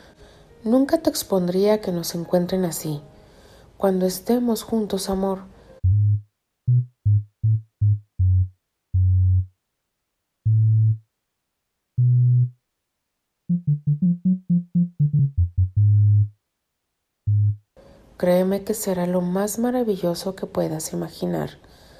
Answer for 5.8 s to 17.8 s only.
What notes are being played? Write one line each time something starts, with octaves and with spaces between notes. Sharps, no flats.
F#2
G#2
B2
G#2
A2
G#2
F#2
F#2
A2
B2
F3
D3
D3
F#3
F3
F#3
F3
F3
D3
D3
C#3
F2
F#2
G#2
G#2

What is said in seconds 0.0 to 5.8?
Nunca te expondría a que nos encuentren así. Cuando estemos juntos, amor,